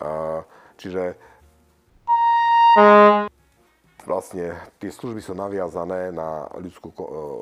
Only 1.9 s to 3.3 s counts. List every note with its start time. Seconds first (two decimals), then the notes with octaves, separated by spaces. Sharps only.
2.10 A#5
2.76 G#3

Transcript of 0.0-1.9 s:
Čiže